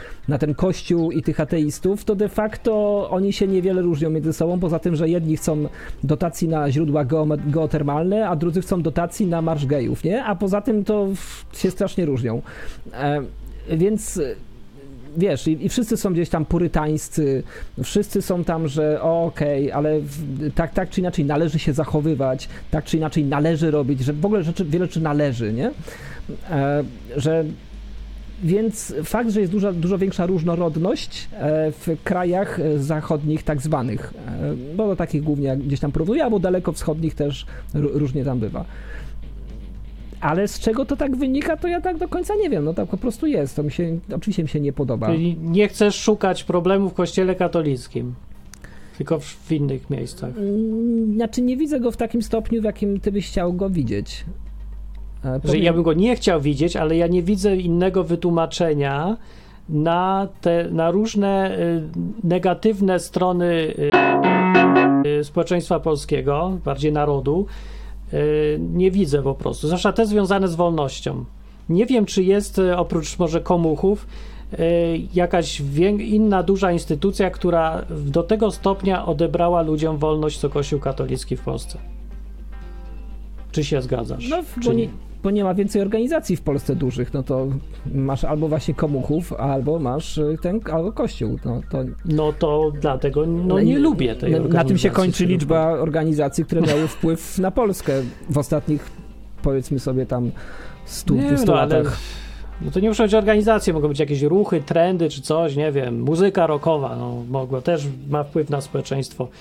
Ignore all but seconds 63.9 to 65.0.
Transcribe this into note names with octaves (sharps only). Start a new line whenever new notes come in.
C#2 F#4
F#3
C#3 F#4
F#4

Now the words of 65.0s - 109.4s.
y, społeczeństwa polskiego, bardziej narodu. Y, nie widzę po prostu. Zwłaszcza te związane z wolnością. Nie wiem, czy jest y, oprócz może komuchów y, jakaś inna duża instytucja, która do tego stopnia odebrała ludziom wolność co Kościół katolicki w Polsce. Czy się zgadzasz? No, czy nie, bo nie ma więcej organizacji w Polsce dużych, no to masz albo właśnie komuchów, albo masz y, ten, albo kościół. No, to, No to dlatego no, i- nie lubię tej na, na tym się organizacji, kończy którą- liczba organizacji, które miały wpływ na Polskę w ostatnich, powiedzmy sobie tam 100 Nie, 200 no, ale latach. no to nie muszą być organizacje, mogą być jakieś ruchy, trendy czy coś, nie wiem, muzyka rockowa, no mogła, też ma wpływ na społeczeństwo.